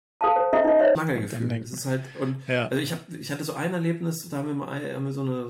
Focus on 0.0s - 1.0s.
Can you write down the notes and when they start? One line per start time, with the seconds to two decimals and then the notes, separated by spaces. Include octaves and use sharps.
0.21 A4 F5 A5
0.36 C5
0.53 C#4 A4 D#5 E5 F#5 A#5
0.64 D#4 D#5
0.79 C5 C#5 E5